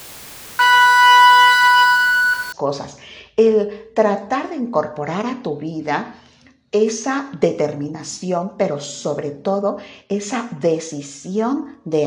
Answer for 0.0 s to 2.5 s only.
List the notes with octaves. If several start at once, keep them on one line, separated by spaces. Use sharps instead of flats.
B5 F#6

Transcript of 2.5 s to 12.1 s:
cosas, el tratar de incorporar a tu vida esa determinación, pero sobre todo esa decisión de